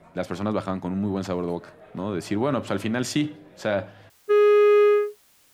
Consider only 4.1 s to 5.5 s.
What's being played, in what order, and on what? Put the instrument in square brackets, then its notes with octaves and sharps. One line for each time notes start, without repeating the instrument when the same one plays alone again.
[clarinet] G#4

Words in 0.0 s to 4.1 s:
las personas bajaban con un muy buen sabor de boca, ¿no? Decir, bueno, pues al final sí, o sea,